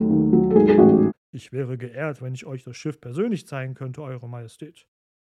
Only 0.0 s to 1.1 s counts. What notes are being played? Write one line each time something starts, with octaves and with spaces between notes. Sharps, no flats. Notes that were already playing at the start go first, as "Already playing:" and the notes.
Already playing: D#2 D#3 F#3 A3
D#2
F#3
A4
G#2 G#4
G#4
A1 F#4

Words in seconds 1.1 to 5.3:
Ich wäre geehrt, wenn ich euch das Schiff persönlich zeigen könnte, Eure Majestät.